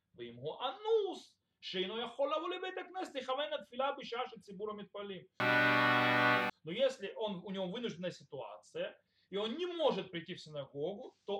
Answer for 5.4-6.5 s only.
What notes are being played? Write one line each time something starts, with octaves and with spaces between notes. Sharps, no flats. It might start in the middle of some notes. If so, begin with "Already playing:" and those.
Already playing: B2 G3 D4 F#4